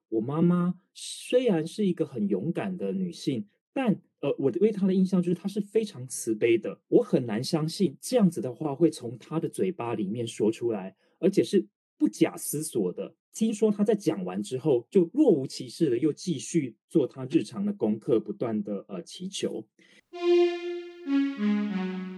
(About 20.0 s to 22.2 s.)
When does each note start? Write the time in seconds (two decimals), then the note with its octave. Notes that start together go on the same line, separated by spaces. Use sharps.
20.11 F4
21.04 C#4
21.36 G#3
21.67 F#3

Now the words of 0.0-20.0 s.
我妈妈虽然是一个很勇敢的女性，但呃，我对她的印象就是她是非常慈悲的。我很难相信这样子的话会从她的嘴巴里面说出来，而且是不假思索的。听说她在讲完之后，就若无其事的又继续做她日常的功课，不断的呃祈求。